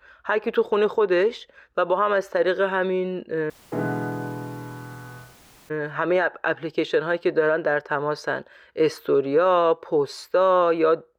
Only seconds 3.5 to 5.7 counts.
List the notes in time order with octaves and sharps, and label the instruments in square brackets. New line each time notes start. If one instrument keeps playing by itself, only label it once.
[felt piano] B2 D3 E3 G#3 B3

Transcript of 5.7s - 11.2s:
همه اپلیکیشن هایی که دارن در تماسن. استوریا پستا یا